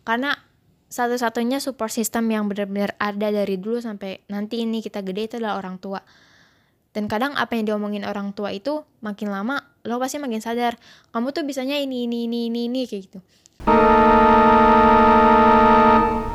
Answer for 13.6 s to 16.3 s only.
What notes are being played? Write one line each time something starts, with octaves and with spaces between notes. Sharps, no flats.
A3 A#3 D#4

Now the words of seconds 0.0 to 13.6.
Karena satu-satunya support system yang benar-benar ada dari dulu sampai nanti ini kita gede itu adalah orang tua. Dan kadang apa yang diomongin orang tua itu makin lama lo pasti makin sadar kamu tuh bisanya ini ini ini ini ini kayak gitu.